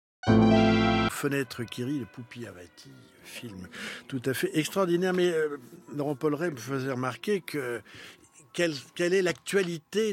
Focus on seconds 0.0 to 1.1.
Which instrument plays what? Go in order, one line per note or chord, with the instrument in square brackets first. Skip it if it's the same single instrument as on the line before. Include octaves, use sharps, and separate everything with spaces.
[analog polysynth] F#5
[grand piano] A1 A2 F3 A3 C4 [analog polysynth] G5
[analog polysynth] G5
E5
F5